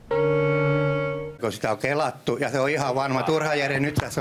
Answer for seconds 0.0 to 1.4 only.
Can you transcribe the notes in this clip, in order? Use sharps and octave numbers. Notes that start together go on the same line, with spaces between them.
D3 C#4 A#4